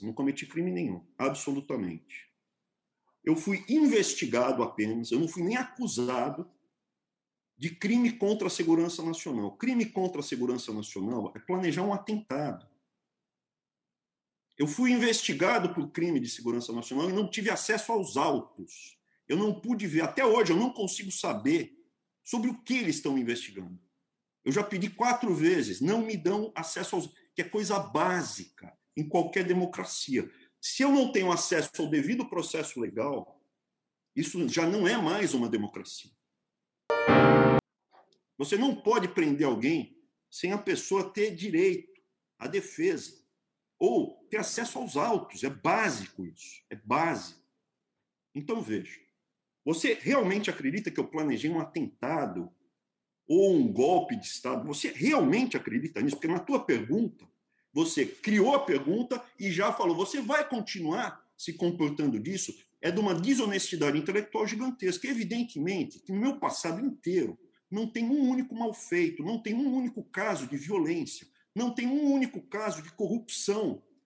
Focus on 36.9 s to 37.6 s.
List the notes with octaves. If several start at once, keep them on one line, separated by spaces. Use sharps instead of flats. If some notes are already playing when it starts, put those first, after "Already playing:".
Already playing: A#4 D5
D2 C3 D#3 A#3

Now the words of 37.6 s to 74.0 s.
Você não pode prender alguém sem a pessoa ter direito à defesa ou ter acesso aos autos. É básico isso. É básico. Então, veja. Você realmente acredita que eu planejei um atentado ou um golpe de Estado? Você realmente acredita nisso? Porque na tua pergunta, você criou a pergunta e já falou, você vai continuar se comportando disso? É de uma desonestidade intelectual gigantesca. Evidentemente que no meu passado inteiro não tem um único mal feito, não tem um único caso de violência, não tem um único caso de corrupção